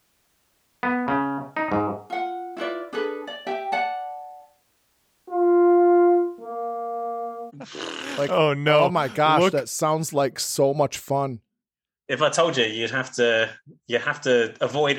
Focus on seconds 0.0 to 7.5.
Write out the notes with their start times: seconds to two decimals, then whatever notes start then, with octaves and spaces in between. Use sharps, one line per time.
0.83 B3
1.08 C#3
1.57 D#4
1.72 G#2
2.10 F4 F#5
2.57 E4 F4 B4 D5
2.93 D4 G#4 A4 B4
3.27 D5
3.47 G4 E5 G5
3.72 D5 F#5 A5
5.29 F4
6.41 A#3